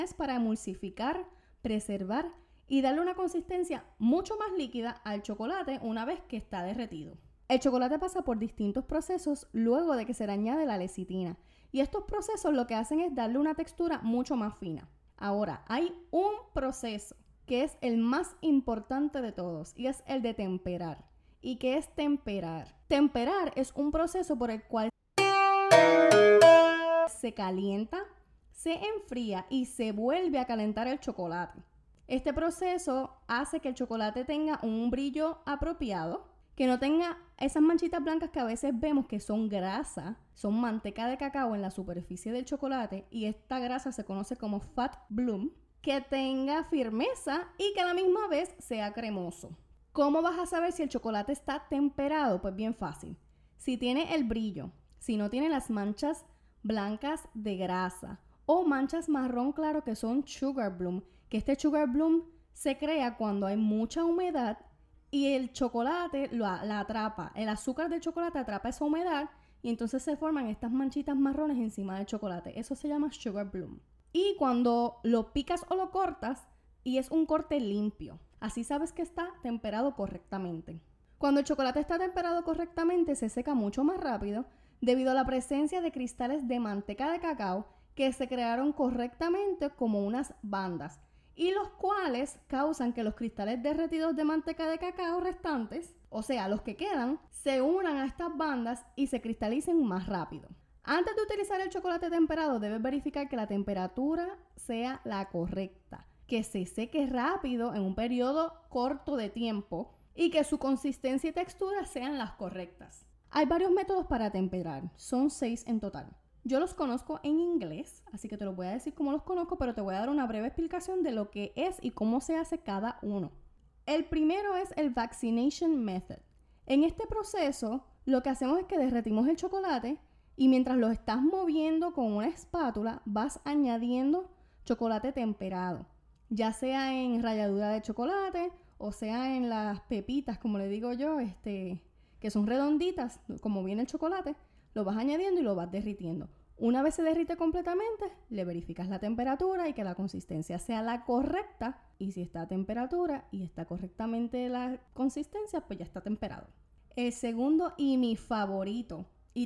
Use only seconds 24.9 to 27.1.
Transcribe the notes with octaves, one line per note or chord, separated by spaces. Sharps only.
G4
E3 D#4
G#3
E4